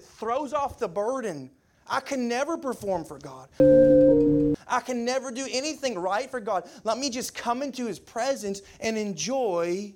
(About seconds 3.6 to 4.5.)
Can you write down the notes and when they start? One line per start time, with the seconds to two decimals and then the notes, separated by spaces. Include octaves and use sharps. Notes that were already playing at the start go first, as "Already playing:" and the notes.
Already playing: D3 D4 C5
3.71 A#3
3.89 D4
4.08 A#4
4.26 D3